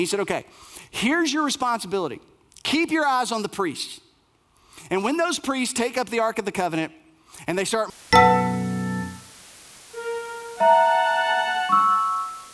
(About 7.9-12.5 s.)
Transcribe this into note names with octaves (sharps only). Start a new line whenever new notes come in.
F#2 B2 A4 B4 F#5 E6 B6
A#4
E5 F#5 A5 A#5
C#6 E6